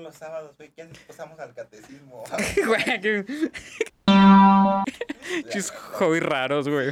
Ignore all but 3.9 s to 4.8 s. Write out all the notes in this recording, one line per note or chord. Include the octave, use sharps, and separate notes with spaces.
G3